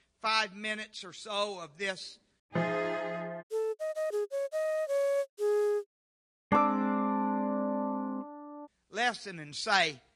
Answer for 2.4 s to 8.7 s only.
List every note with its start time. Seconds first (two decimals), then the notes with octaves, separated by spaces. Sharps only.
2.55 F3 D#4 G#4 E5
3.51 A4
3.80 D#5
3.95 D#5
4.12 G#4
4.31 C#5
4.52 D#5
4.88 C#5
5.39 G#4
6.52 G#3 C4 D4 D6 E6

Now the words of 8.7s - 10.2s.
lesson and say,